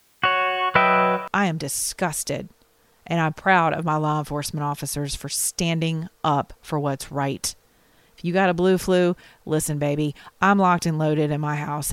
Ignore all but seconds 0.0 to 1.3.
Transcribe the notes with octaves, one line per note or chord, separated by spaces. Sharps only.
F#4 C#5
F#3 B4 D#5 E5 G5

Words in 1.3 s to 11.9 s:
I am disgusted, and I'm proud of my law enforcement officers for standing up for what's right. If you got a blue flu, listen, baby, I'm locked and loaded in my house,